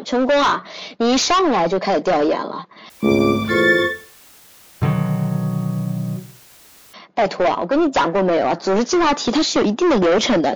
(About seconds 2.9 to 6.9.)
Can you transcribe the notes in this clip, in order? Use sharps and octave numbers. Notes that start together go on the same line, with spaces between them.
G#1 C#2 A3 D6
E2 F4 A4 C5 C#6 A6
B2 D3 D#3 F#3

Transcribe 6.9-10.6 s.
拜托啊，我跟你讲过没有啊？组织计划题它是有一定的流程的。